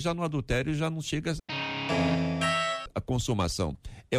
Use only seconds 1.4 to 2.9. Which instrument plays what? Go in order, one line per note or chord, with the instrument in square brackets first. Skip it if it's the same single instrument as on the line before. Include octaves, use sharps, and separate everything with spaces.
[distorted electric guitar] C#3 D#4
[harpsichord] F2 E3
[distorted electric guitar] C#5 [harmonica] E5 [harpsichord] G5 A#5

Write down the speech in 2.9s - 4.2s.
a consumação. É